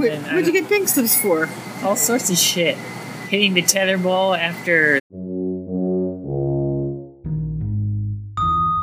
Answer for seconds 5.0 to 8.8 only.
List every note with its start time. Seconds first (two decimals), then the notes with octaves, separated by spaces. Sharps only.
5.12 F#2
5.68 F#2
6.24 C#2
7.24 A#1 D#3
7.60 G#1 G#2
8.37 G1 E2 D#6